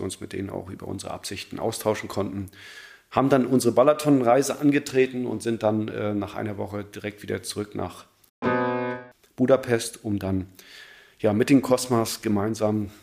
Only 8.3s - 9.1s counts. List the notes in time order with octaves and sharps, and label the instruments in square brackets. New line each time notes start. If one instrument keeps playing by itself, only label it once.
[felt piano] B2 B3 C4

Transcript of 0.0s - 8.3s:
uns mit denen auch über unsere Absichten austauschen konnten. Haben dann unsere Balaton-Reise angetreten und sind dann äh, nach einer Woche direkt wieder zurück nach